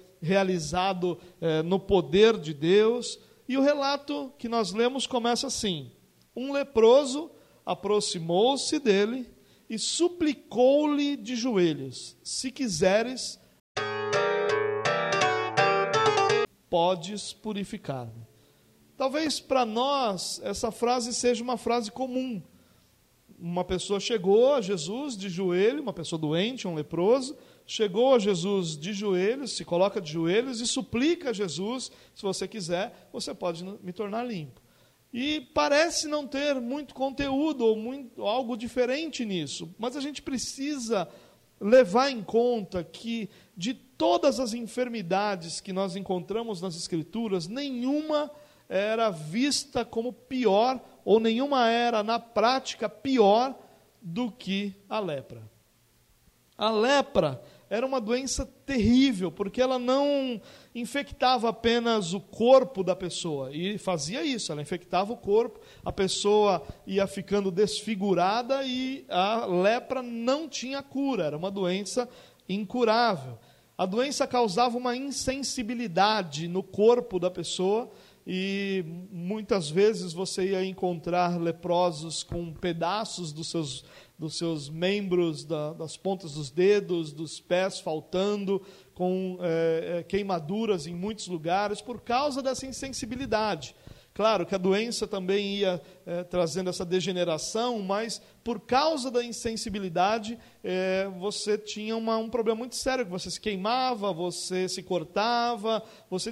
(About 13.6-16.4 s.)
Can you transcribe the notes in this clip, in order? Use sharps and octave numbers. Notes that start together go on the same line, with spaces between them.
A2 G#4
E3 G3 A#3
A2
E3 G3 A#3
G4
A2 F#4
E3 G3 A#3 G4
A2 A4
G#4
G4
A#3 G#4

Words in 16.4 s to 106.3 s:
podes purificar-me. Talvez para nós essa frase seja uma frase comum uma pessoa chegou a Jesus de joelho, uma pessoa doente, um leproso, chegou a Jesus de joelhos, se coloca de joelhos e suplica a Jesus: se você quiser, você pode me tornar limpo. E parece não ter muito conteúdo ou muito, algo diferente nisso, mas a gente precisa levar em conta que de todas as enfermidades que nós encontramos nas Escrituras, nenhuma era vista como pior, ou nenhuma era, na prática, pior do que a lepra. A lepra era uma doença terrível, porque ela não infectava apenas o corpo da pessoa, e fazia isso, ela infectava o corpo, a pessoa ia ficando desfigurada e a lepra não tinha cura, era uma doença incurável. A doença causava uma insensibilidade no corpo da pessoa, e muitas vezes você ia encontrar leprosos com pedaços dos seus, dos seus membros, da, das pontas dos dedos, dos pés faltando, com é, queimaduras em muitos lugares, por causa dessa insensibilidade. Claro que a doença também ia é, trazendo essa degeneração, mas por causa da insensibilidade, é, você tinha uma, um problema muito sério, você se queimava, você se cortava, você